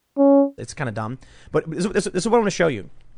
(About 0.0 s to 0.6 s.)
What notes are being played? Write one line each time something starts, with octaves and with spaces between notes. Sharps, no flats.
C#4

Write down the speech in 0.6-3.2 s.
It's kind of dumb, but this, this, this is what I want to show you.